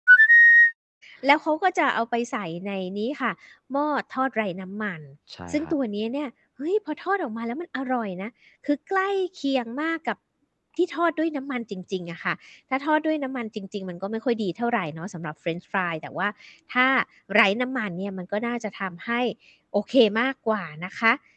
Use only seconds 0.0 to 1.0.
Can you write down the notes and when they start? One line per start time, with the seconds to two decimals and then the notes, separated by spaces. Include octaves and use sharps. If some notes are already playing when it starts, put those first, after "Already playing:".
0.08 F#6
0.18 A6
0.28 A#6